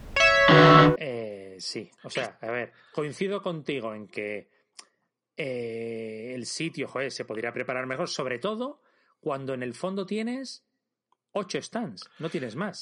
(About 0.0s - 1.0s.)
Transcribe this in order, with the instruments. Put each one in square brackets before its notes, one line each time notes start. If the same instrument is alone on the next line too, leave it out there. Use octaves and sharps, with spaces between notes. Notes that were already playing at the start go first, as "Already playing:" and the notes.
[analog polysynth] C#5 E5
[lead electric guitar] D3 D#3 [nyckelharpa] F#4 B4